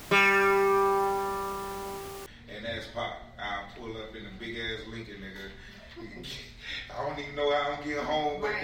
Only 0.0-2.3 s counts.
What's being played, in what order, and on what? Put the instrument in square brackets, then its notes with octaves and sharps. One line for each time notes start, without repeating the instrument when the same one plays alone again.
[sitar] G3